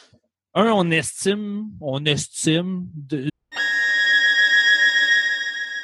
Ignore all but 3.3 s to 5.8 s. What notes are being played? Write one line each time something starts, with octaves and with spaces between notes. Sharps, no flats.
G#6 A#6